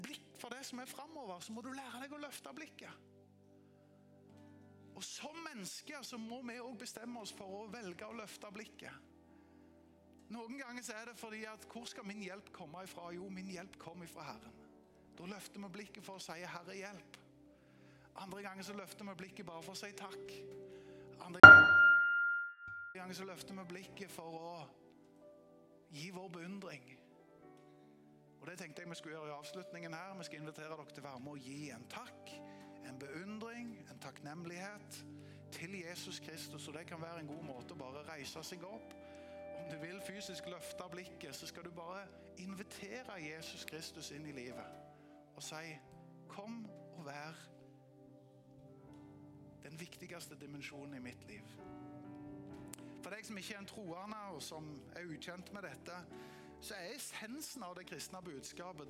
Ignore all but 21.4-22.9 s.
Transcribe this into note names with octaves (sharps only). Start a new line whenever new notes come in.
F6